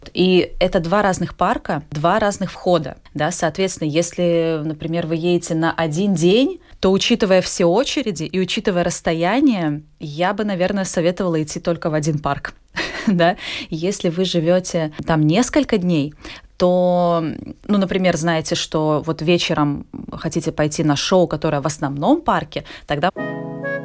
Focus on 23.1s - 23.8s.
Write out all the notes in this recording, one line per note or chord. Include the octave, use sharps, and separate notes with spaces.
C#3 E3 G#3 B3 D#5
C#5